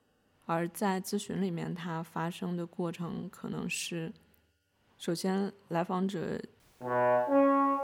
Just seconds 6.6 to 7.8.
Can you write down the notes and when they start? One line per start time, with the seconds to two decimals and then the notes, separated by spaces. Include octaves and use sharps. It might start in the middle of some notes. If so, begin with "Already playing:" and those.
6.82 B2
7.29 C#4